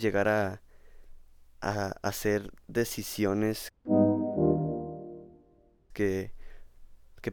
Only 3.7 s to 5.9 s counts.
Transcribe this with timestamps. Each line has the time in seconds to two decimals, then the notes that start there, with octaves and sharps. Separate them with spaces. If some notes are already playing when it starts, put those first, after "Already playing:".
3.89 G#2 G3 B3 D#4
4.35 D#2 D#3 G3 D4 F4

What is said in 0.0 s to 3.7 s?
llegar a, a hacer decisiones